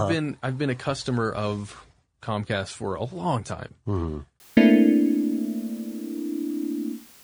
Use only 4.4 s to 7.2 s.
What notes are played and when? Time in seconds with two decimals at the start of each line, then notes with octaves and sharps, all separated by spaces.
4.57 A3 A#3 C4 D4 E4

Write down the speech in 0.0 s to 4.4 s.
I've been I've been a customer of Comcast for a long time, Mhm.